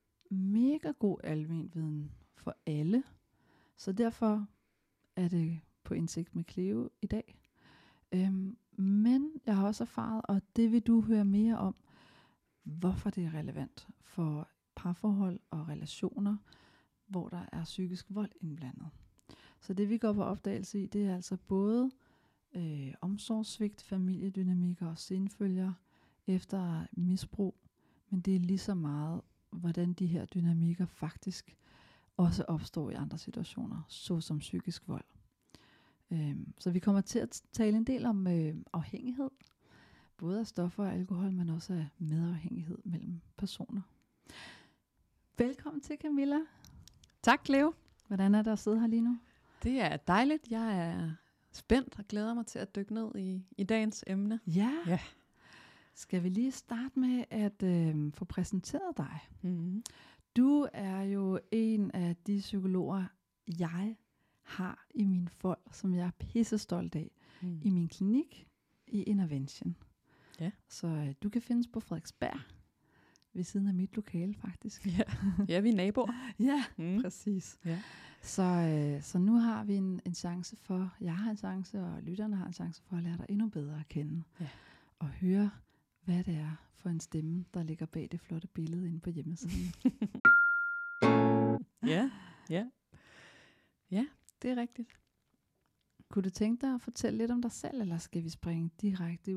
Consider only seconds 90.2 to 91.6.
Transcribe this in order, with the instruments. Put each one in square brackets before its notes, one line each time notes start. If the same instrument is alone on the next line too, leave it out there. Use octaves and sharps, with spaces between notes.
[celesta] F6
[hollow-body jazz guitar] A#2 A3 C#4